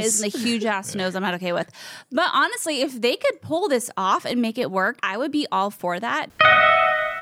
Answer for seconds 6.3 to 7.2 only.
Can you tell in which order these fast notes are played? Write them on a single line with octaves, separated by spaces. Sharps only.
D#5 F#5 E5